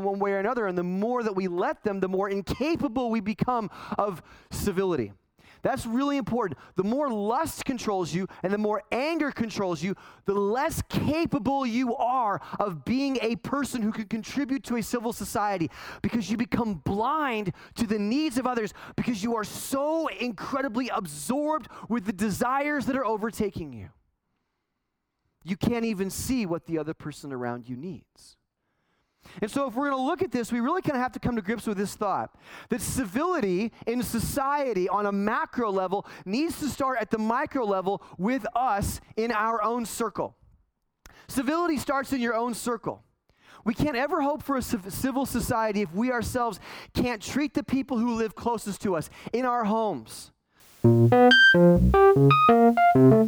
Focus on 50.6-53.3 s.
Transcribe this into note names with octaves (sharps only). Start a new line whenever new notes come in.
A#2
B3
G6
F3
B1
G4
C#3
D#6
A#3
F5
C3
A3